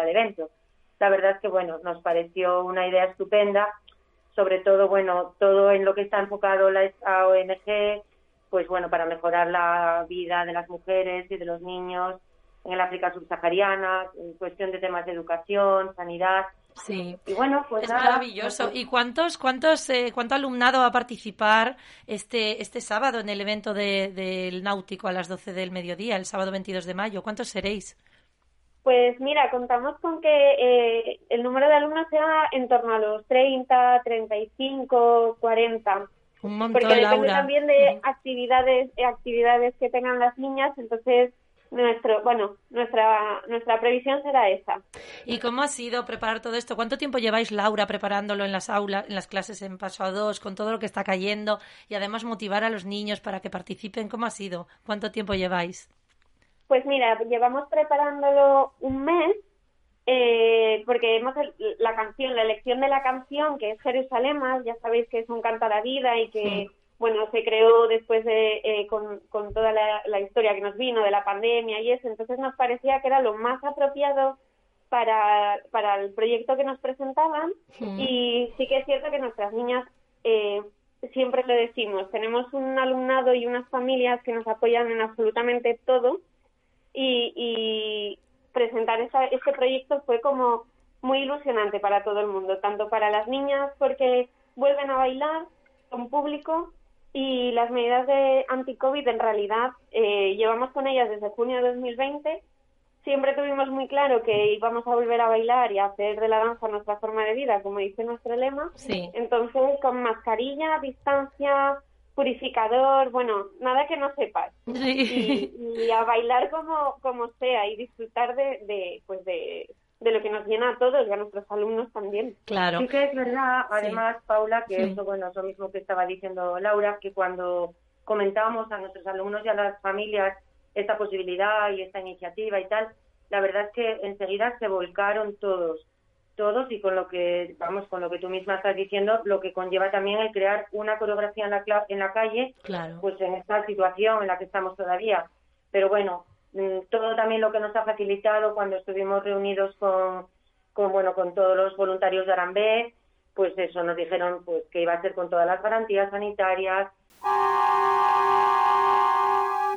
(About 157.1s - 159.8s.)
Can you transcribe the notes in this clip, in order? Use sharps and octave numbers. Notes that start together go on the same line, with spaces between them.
F#4 G4 G#5 A#5 C6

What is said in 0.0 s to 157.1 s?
el evento. La verdad es que, bueno, nos pareció una idea estupenda, sobre todo, bueno, todo en lo que está enfocado la ONG, pues bueno, para mejorar la vida de las mujeres y de los niños en el África subsahariana, en cuestión de temas de educación, sanidad. Sí. Y bueno, pues es nada, maravilloso. ¿Y cuántos, cuántos, eh, cuánto alumnado va a participar este, este sábado en el evento de- del náutico a las 12 del mediodía, el sábado 22 de mayo? ¿Cuántos seréis? Pues mira, contamos con que eh, el número de alumnos sea en torno a los 30, 35, 40. Un montón, Porque depende Laura. también de actividades, eh, actividades que tengan las niñas, entonces nuestro, bueno, nuestra nuestra previsión será esa. ¿Y cómo ha sido preparar todo esto? ¿Cuánto tiempo lleváis, Laura, preparándolo en las aulas, en las clases en paso a dos, con todo lo que está cayendo y además motivar a los niños para que participen? ¿Cómo ha sido? ¿Cuánto tiempo lleváis? Pues mira, llevamos preparándolo un mes eh, porque hemos la canción, la elección de la canción que es Jerusalema, ya sabéis que es un canto a la vida y que Sí. Bueno se creó después de eh, con, con toda la, la historia que nos vino de la pandemia y eso, entonces nos parecía que era lo más apropiado para, para el proyecto que nos presentaban. Y sí que es cierto que nuestras niñas eh, siempre lo decimos, tenemos un alumnado y unas familias que nos apoyan en absolutamente todo. Y, y presentar esa- este proyecto fue como muy ilusionante para todo el mundo, tanto para las niñas porque vuelven a bailar con público y las medidas de anti-COVID en realidad eh, llevamos con ellas desde junio de 2020. Siempre tuvimos muy claro que íbamos a volver a bailar y a hacer de la danza nuestra forma de vida, como dice nuestro lema. Sí. Entonces, con mascarilla, distancia, purificador, bueno, nada que no sepas Sí. y, y a bailar como, como sea y disfrutar de, de pues de, de lo que nos llena a todos y a nuestros alumnos también. Claro. Sí que es verdad, además, Paula, que Sí. eso, bueno, es lo mismo que estaba diciendo Laura, que cuando comentábamos a nuestros alumnos y a las familias esta posibilidad y esta iniciativa y tal, la verdad es que enseguida se volcaron todos, todos y con lo que, vamos, con lo que tú misma estás diciendo, lo que conlleva también el crear una coreografía en la, en la calle, Claro. pues en esta situación en la que estamos todavía. Pero bueno, todo también lo que nos ha facilitado cuando estuvimos reunidos con, con bueno, con todos los voluntarios de Arambé, pues eso, nos dijeron pues que iba a ser con todas las garantías sanitarias,